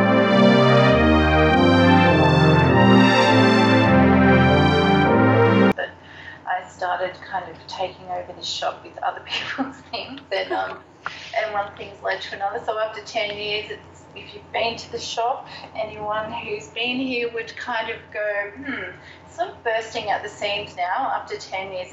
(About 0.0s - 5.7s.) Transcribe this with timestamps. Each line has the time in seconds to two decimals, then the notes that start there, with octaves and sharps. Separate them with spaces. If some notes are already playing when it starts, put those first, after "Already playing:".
Already playing: A2 G3 C4 D5
0.29 C3 G3 A#3 D5
0.58 D#5
0.88 D#2 D#3 A#3
1.17 G5
1.47 G2 F3 C4
1.77 A5
2.06 F2 C3 D#3
2.65 A#2 G3 C4 A#5
2.94 A5
3.24 A2 G3 C4
3.83 F2 C3 G3 C4
4.12 G5
4.42 F2 D3 G3
5.01 A2 G3 C4 A#4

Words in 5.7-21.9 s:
But I started kind of taking over the shop with other people's things and, um, and one thing's led to another. So after 10 years, it's if you've been to the shop, anyone who's been here would kind of go, hmm, sort of bursting at the seams now after 10 years